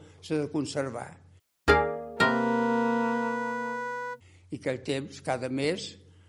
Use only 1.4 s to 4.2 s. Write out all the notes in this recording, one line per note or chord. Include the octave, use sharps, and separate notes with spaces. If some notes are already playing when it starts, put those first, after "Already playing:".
D#2 A#3 G#4 D5 F5
C3 A#3 A#4 B4